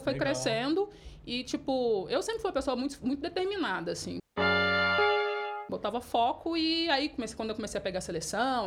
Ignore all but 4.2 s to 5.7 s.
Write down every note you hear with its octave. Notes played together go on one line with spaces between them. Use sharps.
F#2 G#4 D5 F5
G#4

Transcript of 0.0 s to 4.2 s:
foi Legal. crescendo. E, tipo, eu sempre fui uma pessoa muito, muito determinada, assim,